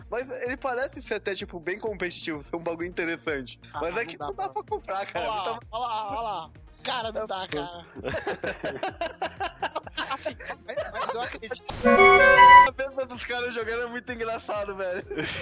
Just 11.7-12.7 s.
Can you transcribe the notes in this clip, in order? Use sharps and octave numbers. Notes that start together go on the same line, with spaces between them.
A3 A#3 B4 C#5
G4 F#5 C#6
C5 C#5
B5